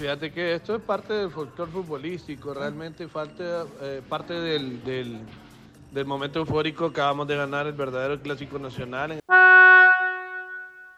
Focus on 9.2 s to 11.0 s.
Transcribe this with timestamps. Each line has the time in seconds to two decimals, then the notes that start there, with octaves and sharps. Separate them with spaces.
9.31 F#4